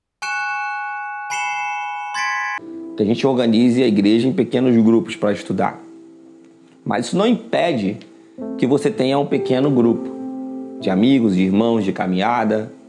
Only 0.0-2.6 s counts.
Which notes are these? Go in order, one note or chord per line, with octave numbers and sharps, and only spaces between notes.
G#5 C#6 F#6 C#7 E7
G#5 B5 C7 C#7 E7 G7
C6 G#6 A6 B6 C#7 D7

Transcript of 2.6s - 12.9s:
que a gente organize a igreja em pequenos grupos para estudar. Mas isso não impede que você tenha um pequeno grupo. de amigos, de irmãos, de caminhada,